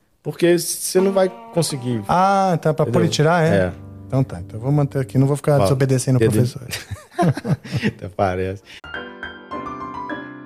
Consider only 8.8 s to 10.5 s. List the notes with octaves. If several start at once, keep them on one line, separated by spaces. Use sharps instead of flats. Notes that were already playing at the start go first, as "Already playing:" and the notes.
F6
G3 B3 F4 G6
G6
C3 G3 B3 D4 F4 C6
D6
C6
B5
C3 G3 D4 F4 G#6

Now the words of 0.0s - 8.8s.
Porque você não vai conseguir. Ah, tá e Entendeu? tirar, é? É. Então tá, então eu vou manter aqui, não vou ficar Ó, desobedecendo o professor. Até parece.